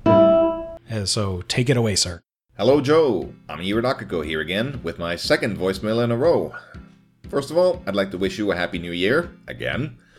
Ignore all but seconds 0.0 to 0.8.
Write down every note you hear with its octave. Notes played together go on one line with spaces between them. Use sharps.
G3 E4